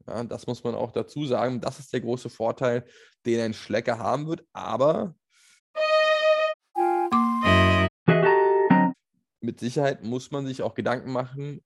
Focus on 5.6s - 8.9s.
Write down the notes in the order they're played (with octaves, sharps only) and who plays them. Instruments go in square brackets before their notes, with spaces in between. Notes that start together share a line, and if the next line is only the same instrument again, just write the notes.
[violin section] D#5
[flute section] F4 G5 G#5
[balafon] A#3 D6 [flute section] C6
[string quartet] F#2 E4 [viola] D#5
[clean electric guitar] E3 F#4 G#4 D#5 E5
F#4 G4 A4 D#5 A5 A#5
D3 F#3 C4 D#5 A#5